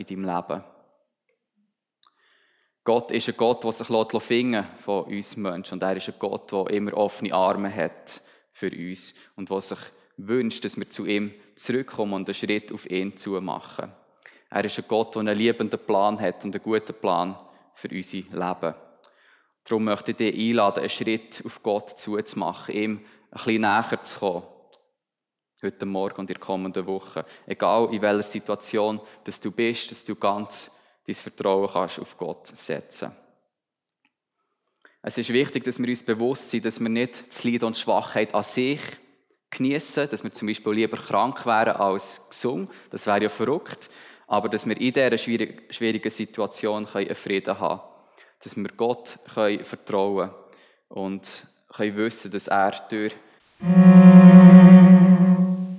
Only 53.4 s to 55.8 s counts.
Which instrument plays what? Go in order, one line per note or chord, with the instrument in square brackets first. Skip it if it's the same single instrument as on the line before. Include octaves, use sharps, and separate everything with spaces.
[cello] F3 F#3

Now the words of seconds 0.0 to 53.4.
deinem Leben. Gott ist ein Gott, der sich finden von uns Menschen. Und er ist ein Gott, der immer offene Arme hat für uns und der sich wünscht, dass wir zu ihm zurückkommen und einen Schritt auf ihn zu machen. Er ist ein Gott, der einen liebenden Plan hat und einen guten Plan für unser Leben. Darum möchte ich dich einladen, einen Schritt auf Gott zuzumachen, ihm ein bisschen näher zu kommen. Heute Morgen und in der kommenden Woche. Egal in welcher Situation dass du bist, dass du ganz dein Vertrauen kannst auf Gott setzen. Es ist wichtig, dass wir uns bewusst sind, dass wir nicht das Leid und Schwachheit an sich genießen, dass wir zum Beispiel lieber krank wären als gesund. Das wäre ja verrückt. Aber dass wir in dieser schwierigen Situation einen Frieden haben können. Dass wir Gott vertrauen können und können wissen, dass er durch